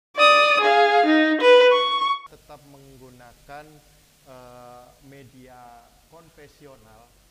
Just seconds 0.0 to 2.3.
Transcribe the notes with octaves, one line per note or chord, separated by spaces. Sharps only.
D5 D#6
G#4 F5
D#4
B4
C#6